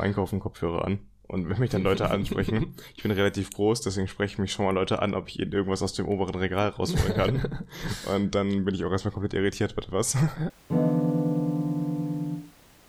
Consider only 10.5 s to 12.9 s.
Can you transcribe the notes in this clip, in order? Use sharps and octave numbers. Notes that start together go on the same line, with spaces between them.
D3 E3 F3 B3 D#4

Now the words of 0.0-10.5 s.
Einkaufen Kopfhörer an. Und wenn mich dann Leute ansprechen, ich bin relativ groß, deswegen sprechen mich schon mal Leute an, ob ich ihnen irgendwas aus dem oberen Regal rausholen kann. Und dann bin ich auch erstmal komplett irritiert, bitte was.